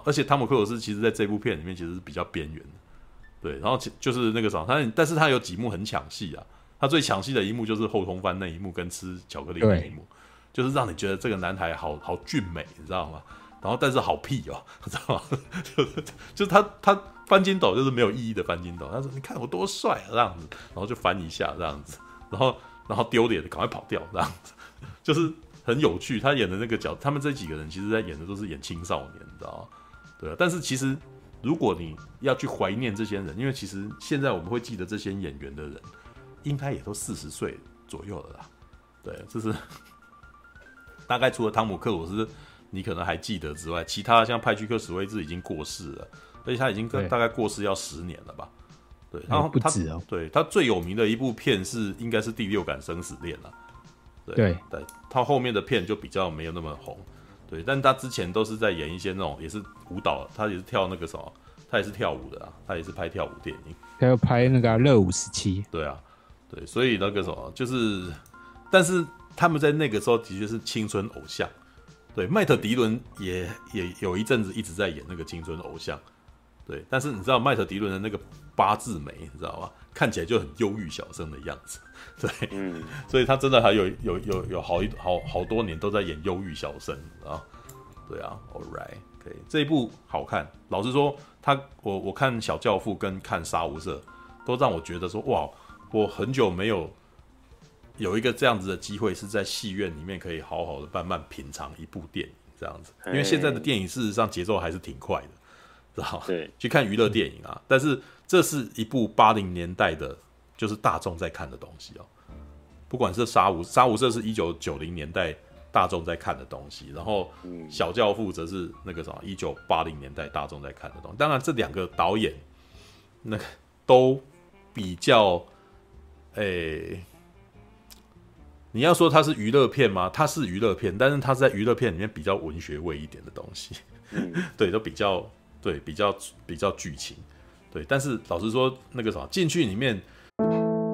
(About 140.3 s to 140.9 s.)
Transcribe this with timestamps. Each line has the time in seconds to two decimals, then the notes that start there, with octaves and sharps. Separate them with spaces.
140.39 E3 A3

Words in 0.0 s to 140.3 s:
而且汤姆克鲁斯其实在这部片里面其实是比较边缘的。对，然后就是那个啥，他但是他有几幕很抢戏啊。他最抢戏的一幕就是后空翻那一幕，跟吃巧克力那一幕，就是让你觉得这个男孩好好俊美，你知道吗？然后但是好屁哦， 知道吗？就是就他他翻筋斗就是没有意义的翻筋斗。他说：“你看我多帅啊，这样子。”然后就翻一下这样子，然后然后丢脸的赶快跑掉这样子，就是很有趣。他演的那个角，他们这几个人其实在演的都是演青少年，你知道吗？对啊，但是其实。如果你要去怀念这些人，因为其实现在我们会记得这些演员的人，应该也都四十岁左右了啦。对，这是大概除了汤姆克鲁斯，你可能还记得之外，其他像派屈克史威兹已经过世了，而且他已经大概过世要十年了吧？对，然后他不止哦。对，他最有名的一部片是应该是《第六感生死恋》了。对对，对，他后面的片就比较没有那么红。对，但他之前都是在演一些那种，也是舞蹈，他也是跳那个什么，他也是跳舞的啊，他也是拍跳舞电影，他要拍那个热舞时期。对啊，对，所以那个什么，就是，但是他们在那个时候的确是青春偶像。对，麦特迪伦也也有一阵子一直在演那个青春偶像。对，但是你知道麦特迪伦的那个八字眉，你知道吗？看起来就很忧郁小生的样子。对，嗯，所以他真的还有有有有好一好好多年都在演忧郁小生啊。对啊，All right，可以，这一部好看。老实说，他我我看小教父跟看杀无赦，都让我觉得说哇，我很久没有有一个这样子的机会，是在戏院里面可以好好的慢慢品尝一部电影这样子。因为现在的电影事实上节奏还是挺快的。知道对， 去看娱乐电影啊，但是这是一部八零年代的，就是大众在看的东西哦。不管是杀无杀无赦是一九九零年代大众在看的东西，然后小教父则是那个什么一九八零年代大众在看的东西。当然，这两个导演那个都比较，诶、欸，你要说它是娱乐片吗？它是娱乐片，但是它是在娱乐片里面比较文学味一点的东西，嗯、 对，都比较对，比较比较剧情，对。但是老实说，那个什么进去里面，